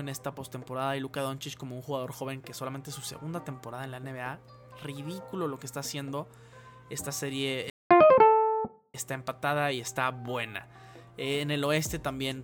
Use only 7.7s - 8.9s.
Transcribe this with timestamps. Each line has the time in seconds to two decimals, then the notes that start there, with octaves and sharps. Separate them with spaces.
7.91 F4
8.00 D#5
8.10 C5
8.20 A4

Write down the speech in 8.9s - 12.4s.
está empatada y está buena. Eh, en el oeste también